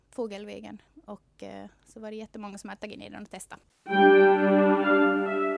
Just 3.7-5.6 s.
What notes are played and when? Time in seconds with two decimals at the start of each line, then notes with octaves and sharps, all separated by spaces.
3.91 G3 D4 G5
4.82 F5
5.26 E5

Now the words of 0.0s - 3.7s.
Fågelvägen. Och eh, så var det jättemånga som hade tagit ner den och testat.